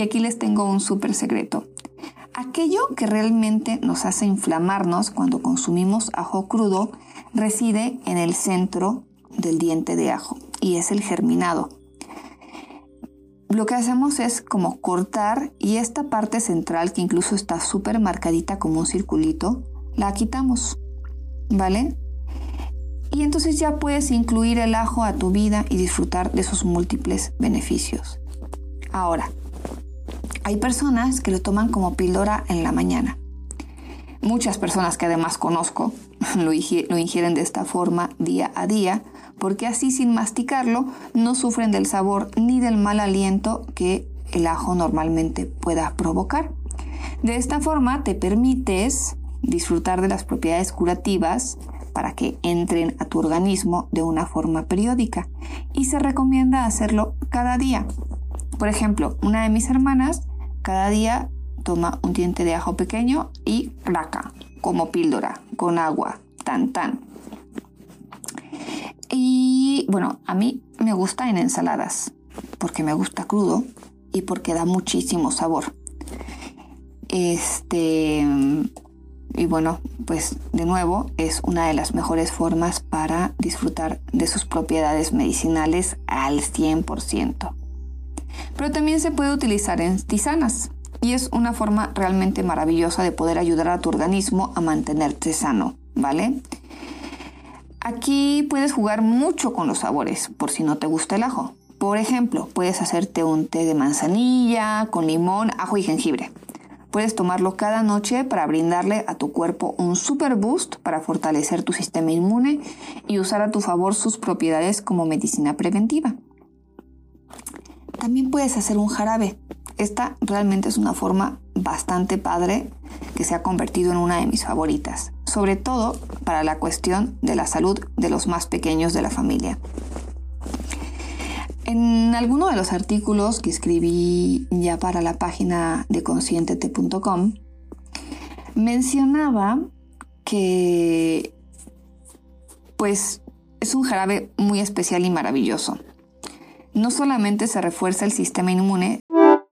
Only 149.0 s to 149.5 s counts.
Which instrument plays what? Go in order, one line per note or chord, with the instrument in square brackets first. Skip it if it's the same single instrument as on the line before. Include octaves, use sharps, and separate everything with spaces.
[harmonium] E4
G4
D4